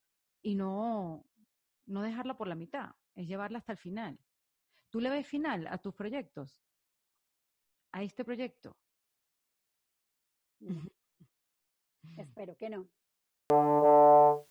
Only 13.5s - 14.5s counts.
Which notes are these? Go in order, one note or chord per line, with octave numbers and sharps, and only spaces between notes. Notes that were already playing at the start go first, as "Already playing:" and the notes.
Already playing: D3
D3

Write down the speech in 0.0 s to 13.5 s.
y no, no dejarla por la mitad, es llevarla hasta el final. ¿Tú le ves final a tus proyectos? ¿A este proyecto? Espero que no.